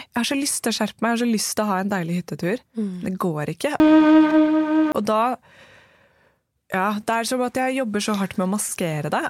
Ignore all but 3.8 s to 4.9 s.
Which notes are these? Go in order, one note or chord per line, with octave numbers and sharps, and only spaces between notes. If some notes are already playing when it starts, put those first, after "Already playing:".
Already playing: D#4
D#4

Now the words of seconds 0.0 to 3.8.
Jeg har så lyst til å skjerpe meg, jeg har så lyst til å ha en deilig hyttetur. Det går ikke.